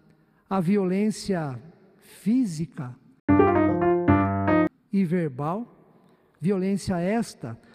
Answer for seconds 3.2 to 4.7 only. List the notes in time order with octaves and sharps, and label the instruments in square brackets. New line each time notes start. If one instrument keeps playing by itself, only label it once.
[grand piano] G2 D4
G4
F4
D#4
F3
F4
G2 D4
F3 D#4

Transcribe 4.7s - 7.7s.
e verbal, violência esta